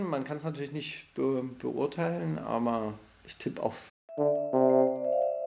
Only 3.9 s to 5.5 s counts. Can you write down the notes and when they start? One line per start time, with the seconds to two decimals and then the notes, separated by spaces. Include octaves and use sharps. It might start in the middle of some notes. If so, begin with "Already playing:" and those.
4.09 E5
4.18 D3 D5
4.35 E5
4.53 C3 D5
4.70 C5
4.87 C5
4.96 D5
5.04 E5
5.12 F5
5.22 E5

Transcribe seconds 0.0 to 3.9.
Man kann es natürlich nicht be beurteilen, aber ich tippe auf